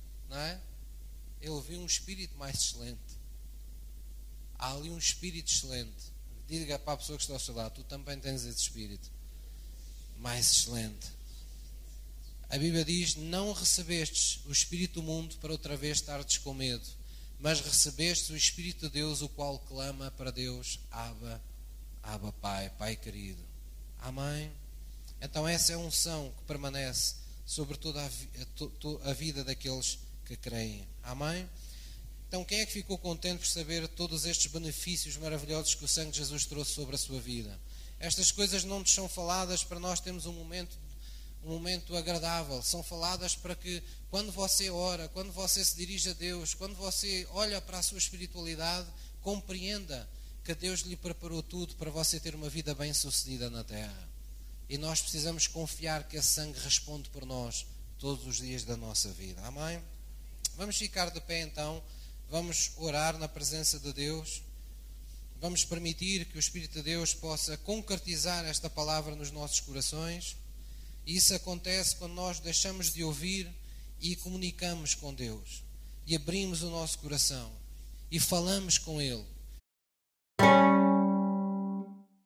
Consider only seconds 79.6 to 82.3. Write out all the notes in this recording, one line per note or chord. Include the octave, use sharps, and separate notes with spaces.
G3 C#4